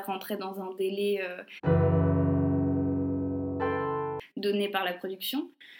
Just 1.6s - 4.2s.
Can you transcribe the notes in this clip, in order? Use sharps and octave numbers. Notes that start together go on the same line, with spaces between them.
C#2 F#2 E3 B4
A4 B4 G5 C6